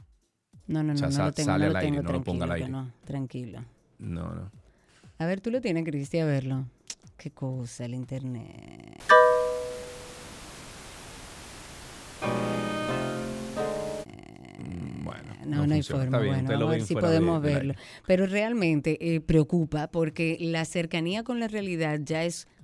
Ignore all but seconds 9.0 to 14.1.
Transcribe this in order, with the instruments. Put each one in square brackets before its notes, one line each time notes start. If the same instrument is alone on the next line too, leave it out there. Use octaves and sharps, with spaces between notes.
[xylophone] B4 D#5 B5 D6 G6 A6
[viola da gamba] B2 F3 G#3 [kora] G3 C#4 G4 [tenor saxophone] D#4
[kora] C3 F4 E5 [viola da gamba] A3
[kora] D3 G#3 D#4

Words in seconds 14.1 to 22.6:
Mm, Bueno, No, no no, hay forma. Está bien, bueno, a ve ver si de- podemos verlo. Pero realmente eh, preocupa porque la cercanía con la realidad ya es